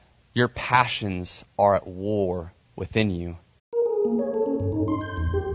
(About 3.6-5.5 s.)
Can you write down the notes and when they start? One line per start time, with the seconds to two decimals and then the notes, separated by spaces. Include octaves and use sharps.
3.73 A#4
3.86 G#4
4.05 A#3
4.19 C#5
4.34 A4
4.46 C#4
4.60 G2
4.72 D#4
4.88 C6
5.01 G6
5.17 E2
5.33 G4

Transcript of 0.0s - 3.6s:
Your passions are at war within you.